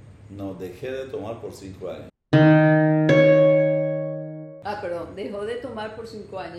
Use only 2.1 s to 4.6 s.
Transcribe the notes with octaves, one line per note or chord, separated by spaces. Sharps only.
D#3
C#5